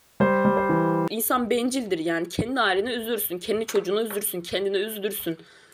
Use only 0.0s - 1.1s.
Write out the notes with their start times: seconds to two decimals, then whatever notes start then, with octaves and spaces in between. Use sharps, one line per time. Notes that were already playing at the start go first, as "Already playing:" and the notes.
0.20 G3 C5
0.45 G3
0.57 C5
0.69 E3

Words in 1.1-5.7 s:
insan bencildir yani. Kendi ailene üzülürsün. Kendi çocuğuna üzülürsün. Kendine üzülürsün.